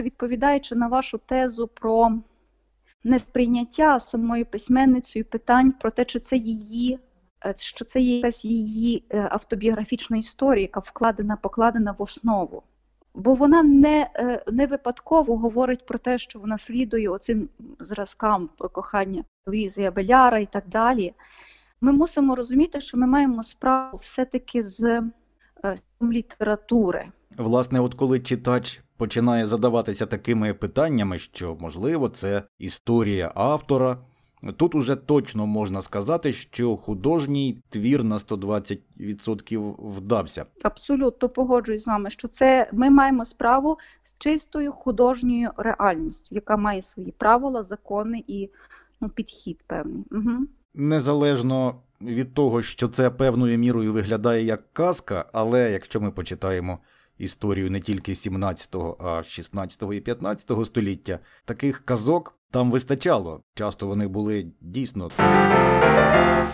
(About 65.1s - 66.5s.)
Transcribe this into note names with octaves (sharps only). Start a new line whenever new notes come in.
G2 D3 F3 A4
G4
C2 C3 F3 A4
A4
D2 C3 D#3 A#4
D5
D#5
D2 C3 F3 F5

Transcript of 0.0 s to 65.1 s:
відповідаючи на вашу тезу про несприйняття самою письменницею питань про те, чи це її, е, що це якась її е, автобіографічна історія, яка вкладена, покладена в основу. Бо вона не е, не випадково говорить про те, що вона слідує оцим зразкам кохання Луїзи Абеляра і так далі. Ми мусимо розуміти, що ми маємо справу все-таки з літератури. Власне, от коли читач починає задаватися такими питаннями, що, можливо, це історія автора. Тут уже точно можна сказати, що художній твір на 120% вдався. Абсолютно погоджуюсь з вами, що це ми маємо справу з чистою художньою реальністю, яка має свої правила, закони і ну, підхід певний. Угу. Незалежно від того, що це певною мірою виглядає як казка, але якщо ми почитаємо історію не тільки 17-го, а 16 і 15-го століття, таких казок там вистачало. Часто вони були дійсно